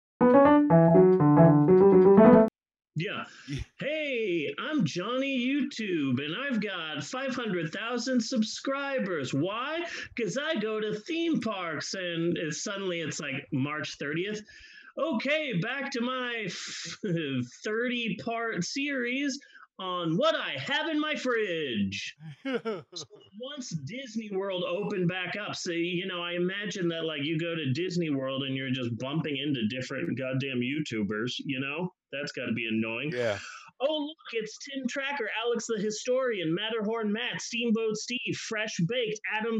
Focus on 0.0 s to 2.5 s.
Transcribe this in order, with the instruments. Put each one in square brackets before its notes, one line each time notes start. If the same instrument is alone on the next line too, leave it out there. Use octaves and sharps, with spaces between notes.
[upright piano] B3
C#4
D4
E3
E3
F#3
D3
E3
D3
F#3
G3
F#3
G3
A3
B3
A3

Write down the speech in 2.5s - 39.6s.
Yeah. Hey, I'm Johnny YouTube and I've got 500,000 subscribers. Why? Because I go to theme parks and it's, suddenly it's like March 30th. Okay, back to my 30 part series on what I have in my fridge. Once Disney World opened back up, so you know, I imagine that like you go to Disney World and you're just bumping into different goddamn YouTubers, you know? That's got to be annoying. yeah. Oh, look, it's Tim Tracker, Alex the Historian, Matterhorn Matt, Steamboat Steve, Fresh Baked, Adam